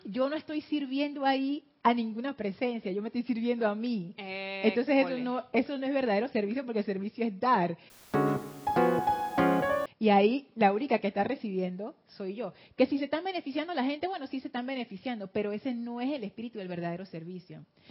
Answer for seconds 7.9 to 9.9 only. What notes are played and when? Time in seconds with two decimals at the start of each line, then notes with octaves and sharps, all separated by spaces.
8.14 D3 G#3 C#4 F#4
8.67 G#5
8.76 F3 B3 F#4 F#5
9.07 G#5
9.38 F3 G#3 C#4 F4 F#5
9.62 C#5
9.70 D5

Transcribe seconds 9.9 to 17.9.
Y ahí la única que está recibiendo soy yo. Que si se están beneficiando la gente, bueno, sí se están beneficiando, pero ese no es el espíritu del verdadero servicio.